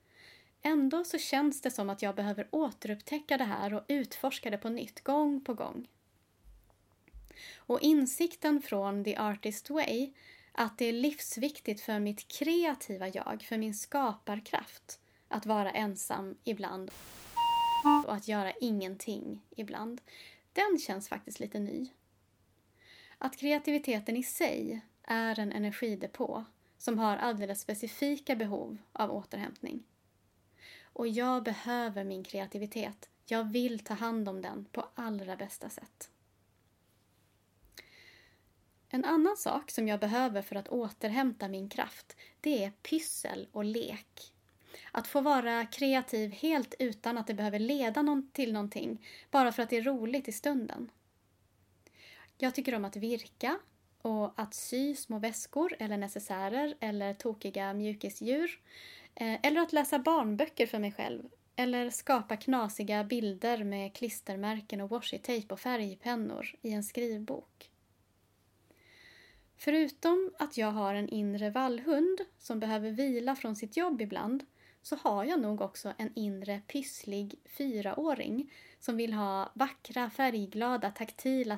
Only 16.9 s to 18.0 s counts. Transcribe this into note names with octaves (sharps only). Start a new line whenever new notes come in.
A#5
D4 A#5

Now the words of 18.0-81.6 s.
och att göra ingenting ibland, den känns faktiskt lite ny. Att kreativiteten i sig är en energidepå som har alldeles specifika behov av återhämtning. Och jag behöver min kreativitet. Jag vill ta hand om den på allra bästa sätt. En annan sak som jag behöver för att återhämta min kraft, det är pyssel och lek. Att få vara kreativ helt utan att det behöver leda någon till någonting, bara för att det är roligt i stunden. Jag tycker om att virka och att sy små väskor eller necessärer eller tokiga mjukisdjur. Eh, eller att läsa barnböcker för mig själv. Eller skapa knasiga bilder med klistermärken och washi-tape och färgpennor i en skrivbok. Förutom att jag har en inre vallhund som behöver vila från sitt jobb ibland så har jag nog också en inre pysslig fyraåring som vill ha vackra, färgglada, taktila